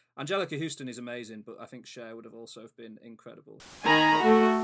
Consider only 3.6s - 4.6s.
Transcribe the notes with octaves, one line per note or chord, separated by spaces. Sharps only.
D#3 G#5 A#5 B5
A3 F#4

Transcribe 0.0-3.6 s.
Anjelica Huston is amazing, but I think Cher would have also have been incredible.